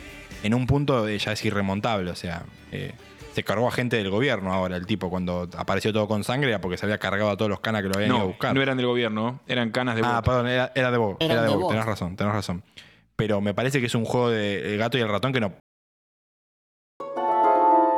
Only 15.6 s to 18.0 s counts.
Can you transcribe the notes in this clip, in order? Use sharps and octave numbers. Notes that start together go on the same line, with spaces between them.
C#5
F4 A4 F#5 A5
A3 E5
F4 G#4 C5 D#5
D#4
E4 A5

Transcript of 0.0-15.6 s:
en un punto eh, ya es irremontable, o sea, eh, se cargó a gente del gobierno ahora, el tipo, cuando apareció todo con sangre, era porque se había cargado a todos los canas que lo habían ido a No, buscar. no eran del gobierno, eran canas de Ah, perdón, era, era de Bob. Era de de Bob, Bob. tenés razón, tenés razón. Pero me parece que es un juego de el gato y el ratón que no